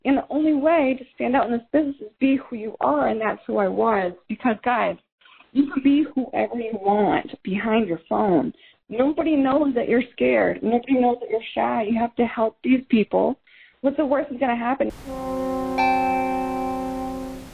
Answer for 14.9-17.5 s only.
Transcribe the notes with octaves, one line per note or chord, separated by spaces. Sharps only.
F#3 C4
G5 A5